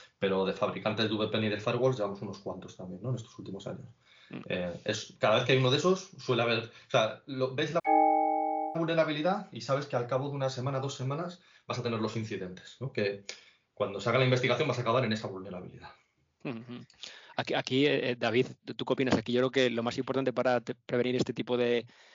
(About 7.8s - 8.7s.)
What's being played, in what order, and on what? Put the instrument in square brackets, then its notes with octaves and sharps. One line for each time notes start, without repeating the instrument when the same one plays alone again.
[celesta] D#4 A4 D#5 G5 G#5 C#7